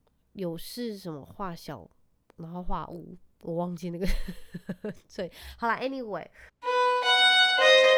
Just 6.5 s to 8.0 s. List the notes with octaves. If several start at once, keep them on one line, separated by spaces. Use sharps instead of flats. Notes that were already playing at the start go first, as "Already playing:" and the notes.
B4
F#5
C5 D#5